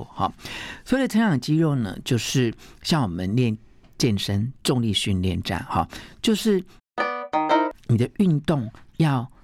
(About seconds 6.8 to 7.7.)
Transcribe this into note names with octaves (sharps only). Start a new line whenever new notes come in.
B3 D5
D#3
D#4 E4 A#4 C5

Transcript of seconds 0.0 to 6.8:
哈，所谓的成长肌肉呢，就是像我们练健身、重力训练站，哈，就是